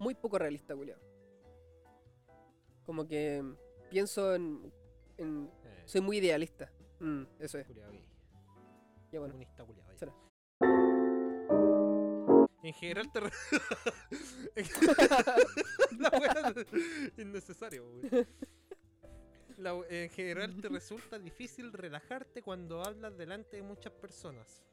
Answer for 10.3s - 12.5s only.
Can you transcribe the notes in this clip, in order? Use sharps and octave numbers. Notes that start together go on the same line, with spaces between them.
C4 F4 F#4 A4 A6 A#6
G#3 D#4 D5
A#3 C#4 E4 F#4 G#4 A#4